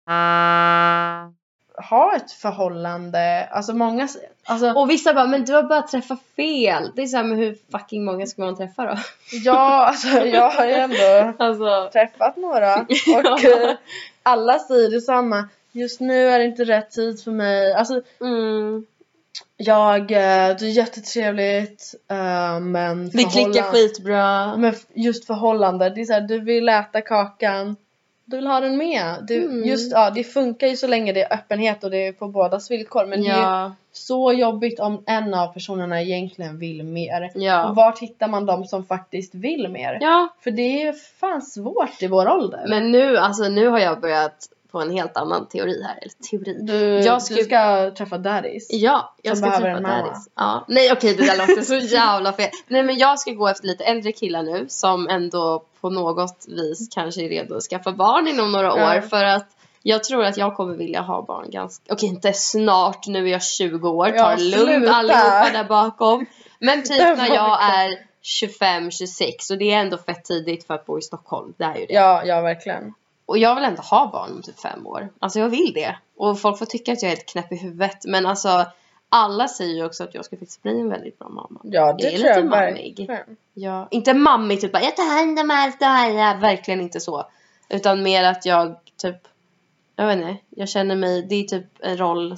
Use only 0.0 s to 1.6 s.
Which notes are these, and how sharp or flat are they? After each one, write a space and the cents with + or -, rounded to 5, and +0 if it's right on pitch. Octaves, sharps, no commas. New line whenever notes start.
F3 -35